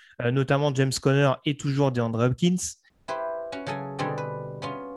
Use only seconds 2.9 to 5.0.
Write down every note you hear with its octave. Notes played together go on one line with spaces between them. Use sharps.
E4 G4 B4 C5
C#4 F#4
C#3 F#3 G#4 A4 G#5
B2 D3 G3 C4 G#4 D5
B4
B3 C#4 F4